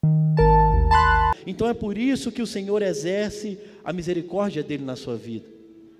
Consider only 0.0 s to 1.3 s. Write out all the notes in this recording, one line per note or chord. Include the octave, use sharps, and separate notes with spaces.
D#3
G#1 A#4 A5
A1 D#2
A5 B5 C6 F#6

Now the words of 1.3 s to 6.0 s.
Então é por isso que o Senhor exerce a misericórdia dele na sua vida.